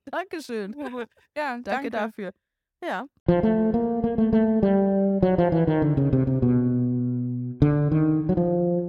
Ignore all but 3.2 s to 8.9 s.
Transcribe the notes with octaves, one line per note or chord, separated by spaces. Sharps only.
F3
A3
A#3
A#3
A3
A3
G3
F#3
F3
E3
D#3
D3
C#3
C3
C3
B2
D3
D#3
F#3
F3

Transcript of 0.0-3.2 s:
Dankeschön. Ja, Danke, danke, dafür. Ja.